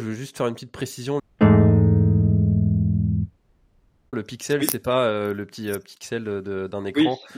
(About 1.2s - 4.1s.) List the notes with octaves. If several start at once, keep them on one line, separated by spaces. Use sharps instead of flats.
E2 G#2 G#3 A3 D#4